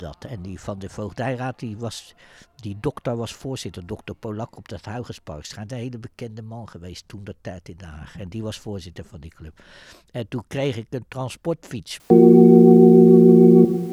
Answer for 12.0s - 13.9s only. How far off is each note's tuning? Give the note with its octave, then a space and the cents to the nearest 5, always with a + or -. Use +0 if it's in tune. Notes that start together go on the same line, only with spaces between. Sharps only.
F3 +0 A#3 +0 F#4 +25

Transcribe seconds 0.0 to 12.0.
dat. En die van de voogdijraad, die, was, die dokter was voorzitter, dokter Polak op dat Huigensparkstraat. Een hele bekende man geweest toen dat tijd in Den Haag. En die was voorzitter van die club. En toen kreeg ik een transportfiets